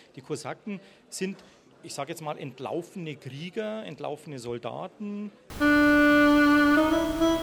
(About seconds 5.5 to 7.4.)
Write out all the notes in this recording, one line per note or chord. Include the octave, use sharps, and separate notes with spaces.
D4
D#4
E4
E4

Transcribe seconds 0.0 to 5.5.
Die Kosaken sind, ich sage jetzt mal, entlaufene Krieger, entlaufene Soldaten